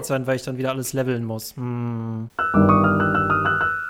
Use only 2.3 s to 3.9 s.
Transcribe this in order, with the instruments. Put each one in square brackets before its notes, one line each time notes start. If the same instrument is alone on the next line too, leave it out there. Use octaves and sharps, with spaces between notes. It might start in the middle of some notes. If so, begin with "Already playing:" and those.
[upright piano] E6 F#6
G1 G2 D#3 G3 D6 E6
C#6 D#6
D#6 F6
E6 F#6
E6 F#6
D#6 F6
E6 F#6
E6 F#6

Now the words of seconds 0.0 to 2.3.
sein, weil ich dann wieder alles leveln muss. Hm.